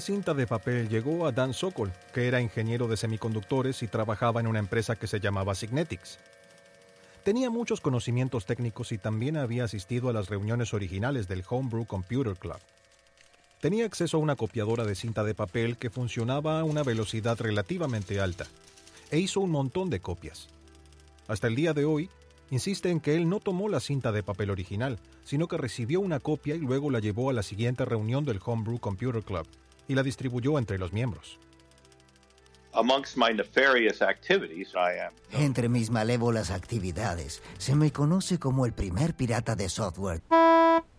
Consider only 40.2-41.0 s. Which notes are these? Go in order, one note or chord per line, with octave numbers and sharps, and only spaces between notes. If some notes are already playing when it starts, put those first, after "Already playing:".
E4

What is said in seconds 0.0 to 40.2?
cinta de papel llegó a Dan Sokol, que era ingeniero de semiconductores y trabajaba en una empresa que se llamaba Signetics. Tenía muchos conocimientos técnicos y también había asistido a las reuniones originales del Homebrew Computer Club. Tenía acceso a una copiadora de cinta de papel que funcionaba a una velocidad relativamente alta, e hizo un montón de copias. Hasta el día de hoy, insiste en que él no tomó la cinta de papel original, sino que recibió una copia y luego la llevó a la siguiente reunión del Homebrew Computer Club y la distribuyó entre los miembros. Entre mis malévolas actividades, se me conoce como el primer pirata de software